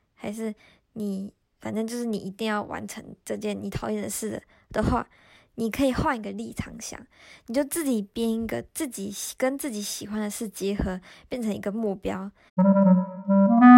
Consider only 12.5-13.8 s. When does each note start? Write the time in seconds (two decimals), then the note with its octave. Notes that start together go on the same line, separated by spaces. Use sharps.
12.58 F#3
12.63 G3
12.74 G3
12.85 F#3
13.27 G3
13.48 A#3
13.60 B3